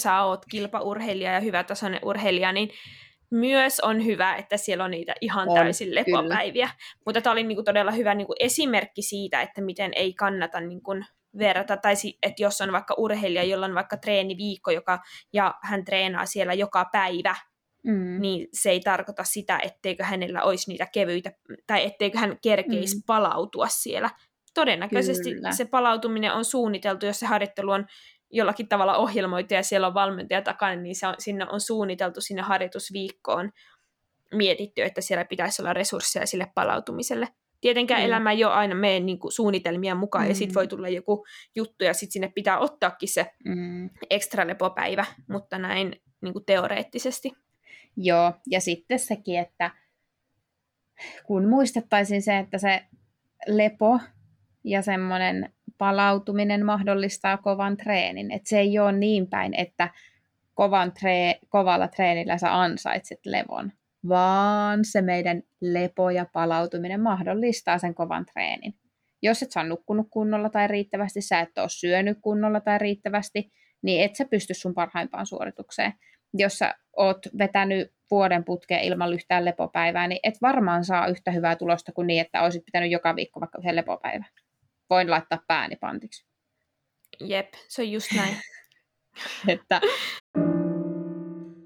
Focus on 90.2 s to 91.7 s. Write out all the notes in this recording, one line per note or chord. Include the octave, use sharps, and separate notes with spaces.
E3 F3 D4 D#5